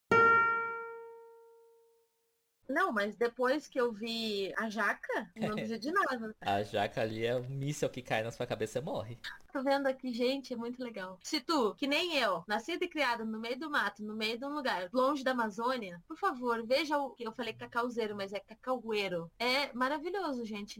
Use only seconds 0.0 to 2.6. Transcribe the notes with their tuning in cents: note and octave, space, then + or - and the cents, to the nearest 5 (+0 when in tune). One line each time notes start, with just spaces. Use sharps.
A#4 -20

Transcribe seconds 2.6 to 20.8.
Não, mas depois que eu vi a jaca, não duvido de nada. A jaca ali é um míssel que cai na sua cabeça e morre. Tô vendo aqui, gente, é muito legal. Se tu, que nem eu, nascido e criado no meio do mato, no meio de um lugar longe da Amazônia, por favor, veja o que eu falei cacauzeiro, mas é cacaueiro. É maravilhoso, gente.